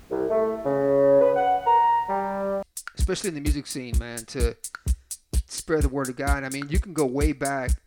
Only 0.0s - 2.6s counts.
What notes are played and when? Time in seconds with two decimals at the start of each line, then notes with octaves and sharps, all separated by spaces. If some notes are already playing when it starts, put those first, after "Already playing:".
0.10 C2
0.30 A3
0.65 C#3
1.21 B4
1.35 F#5
1.66 A#5
2.09 G3